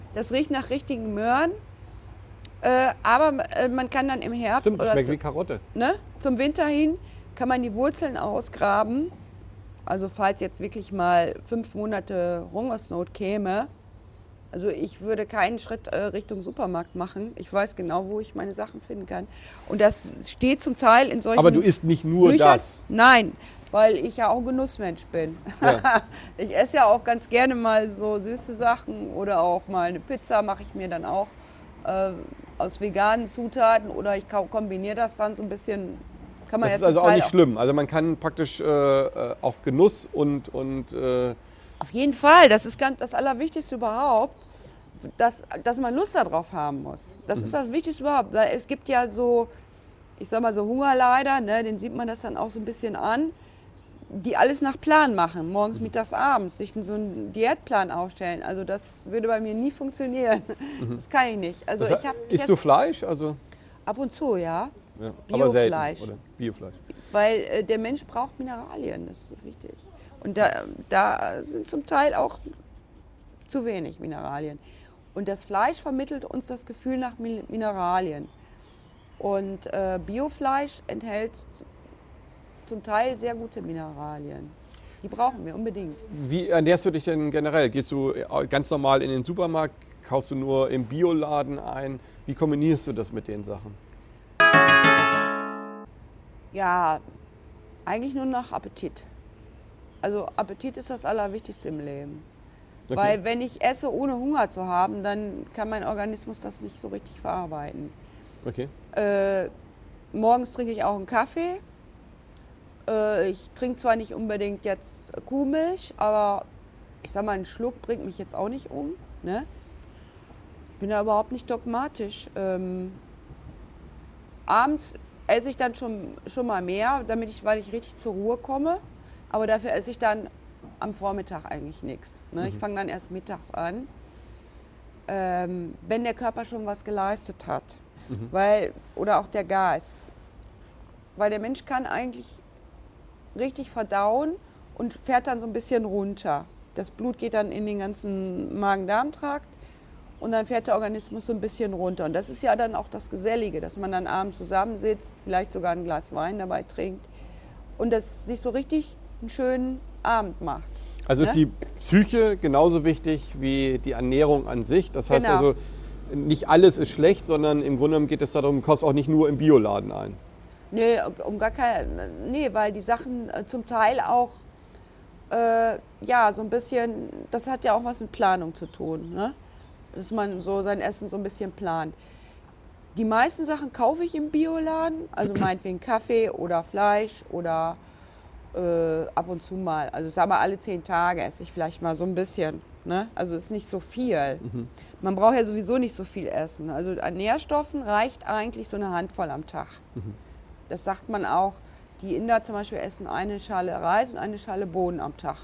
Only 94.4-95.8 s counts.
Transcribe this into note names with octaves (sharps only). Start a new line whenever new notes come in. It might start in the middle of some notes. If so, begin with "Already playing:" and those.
Already playing: E4 G#4
C#4 F#4
G#4
C#4 A4
A4
G#3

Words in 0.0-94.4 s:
das riecht nach richtigen Möhren. Äh, aber äh, man kann dann im Herbst Stimmt, oder schmeckt zu, wie Karotte. ne, zum Winter hin kann man die Wurzeln ausgraben. Also falls jetzt wirklich mal fünf Monate Hungersnot käme. Also ich würde keinen Schritt äh, Richtung Supermarkt machen. Ich weiß genau, wo ich meine Sachen finden kann. Und das steht zum Teil in solchen Aber du isst nicht nur Büchern. das. Nein, weil ich ja auch ein Genussmensch bin. Ja. ich esse ja auch ganz gerne mal so süße Sachen oder auch mal eine Pizza mache ich mir dann auch äh, aus veganen Zutaten oder ich kombiniere das dann so ein bisschen. Kann man Das ist ja also auch nicht schlimm. Also man kann praktisch äh, äh, auch Genuss und, und äh, Auf jeden Fall, das ist ganz das Allerwichtigste überhaupt, dass, dass man Lust darauf haben muss. Das Mhm. ist das Wichtigste überhaupt. Weil es gibt ja so, ich sag mal so Hungerleider, ne, den sieht man das dann auch so ein bisschen an, die alles nach Plan machen, Mhm. morgens, mittags, abends, sich so einen Diätplan aufstellen. Also das würde bei mir nie funktionieren. Das kann ich nicht. Also Mhm. Das ich habe isst du Fleisch? Also, ab und zu, ja, ja, Biofleisch. oder? Biofleisch. weil äh, der Mensch braucht Mineralien, das ist wichtig. Und da, da sind zum Teil auch zu wenig Mineralien. Und das Fleisch vermittelt uns das Gefühl nach Min- Mineralien. Und äh, Biofleisch enthält zum Teil sehr gute Mineralien. Die brauchen wir unbedingt. Wie ernährst du dich denn generell? Gehst du äh, ganz normal in den Supermarkt? Kaufst du nur im Bioladen ein? Wie kombinierst du das mit den Sachen?